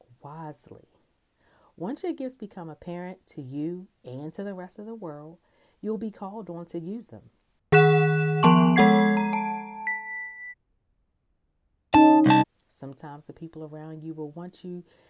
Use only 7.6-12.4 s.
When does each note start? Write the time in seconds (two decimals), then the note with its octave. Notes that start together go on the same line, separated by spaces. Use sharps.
7.72 D#3 G#4 F#5 F#6 E7
8.43 F3 B3 A5 C6 C#6
8.76 G#3 A4 F#5 G#6 C7
9.17 A#5
9.33 A5
9.87 B6
11.94 C#4 D#4 A5
12.26 C2 A5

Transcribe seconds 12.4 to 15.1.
Sometimes the people around you will want you